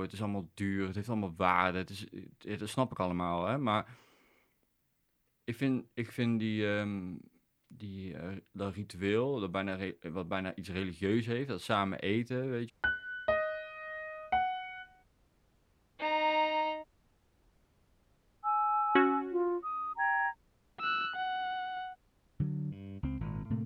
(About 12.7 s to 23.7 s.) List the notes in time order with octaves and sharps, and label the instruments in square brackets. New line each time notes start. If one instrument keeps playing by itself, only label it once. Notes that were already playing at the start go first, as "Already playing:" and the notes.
[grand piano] F#6
D#5
F#5
[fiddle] D#4 A#5
[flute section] G#5 E6
[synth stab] C#4 F#4
[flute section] F4
D#6
G5 A#5 G#6
[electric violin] E6 F#6
F#5
[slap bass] D3 F#3
G2
C#2 C4
G#1 A#2
A2 C3 A3 A#3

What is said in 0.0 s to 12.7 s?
Het is allemaal duur, het heeft allemaal waarde. Het is, dat snap ik allemaal, hè. Maar ik vind, ik vind die, ehm, die, eh, dat ritueel, dat bijna wat bijna iets religieus heeft, dat samen eten, weet